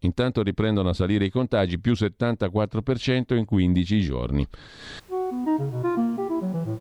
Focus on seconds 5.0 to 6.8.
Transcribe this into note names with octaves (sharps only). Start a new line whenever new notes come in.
F#4
B3
D#4
C#3
B2
F4
A#3
G4
E4
F#3
E3
A2